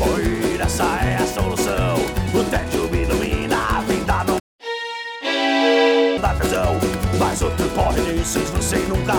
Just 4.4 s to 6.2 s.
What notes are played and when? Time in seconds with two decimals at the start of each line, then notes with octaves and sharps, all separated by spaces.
4.61 A#4
5.22 C#4 E4 G4
5.61 A#4